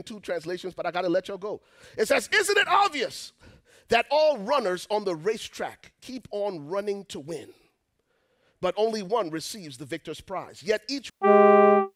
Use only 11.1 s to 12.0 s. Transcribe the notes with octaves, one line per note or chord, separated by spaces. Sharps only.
G#3 G4 G#4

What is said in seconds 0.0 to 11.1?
two translations, but I got to let y'all go. It says, Isn't it obvious that all runners on the racetrack keep on running to win? But only one receives the victor's prize. Yet each